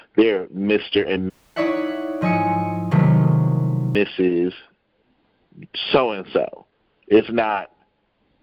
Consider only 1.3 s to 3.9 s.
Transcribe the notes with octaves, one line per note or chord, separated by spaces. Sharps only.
D#4 E4 C#5 D5 E5 F#5
G#2 F3 D#5 G#5 E6 C#7
C3 D#3 F3 F#3 A3 A#3